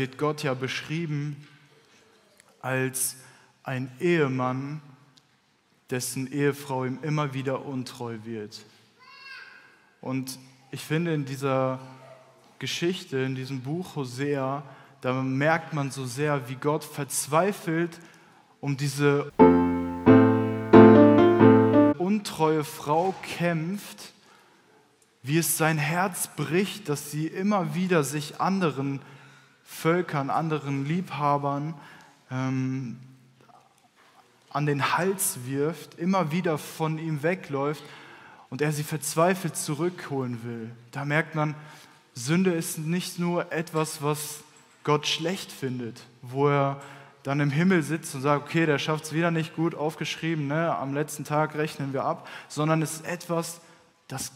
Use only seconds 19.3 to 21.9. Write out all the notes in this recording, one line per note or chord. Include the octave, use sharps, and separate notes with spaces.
F2 F3 C4 A4
A2 A3 C4
A2 A3 C4 F4
D4
F4
A2 A3 C4
D4